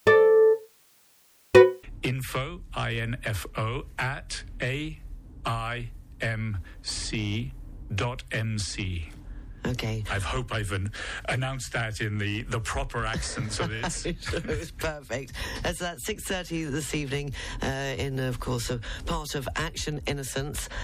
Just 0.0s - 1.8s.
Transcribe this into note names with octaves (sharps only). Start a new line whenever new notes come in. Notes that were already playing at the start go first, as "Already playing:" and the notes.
A4 D5
F#4 B4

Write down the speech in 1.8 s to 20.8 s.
info, I-N-F-O, at A-I-M-C dot M-C. Okay. I hope I've an, announced that in the, the proper accent so that it's... it's perfect. That's 6.30 this evening uh, in, of course, a part of Action Innocence.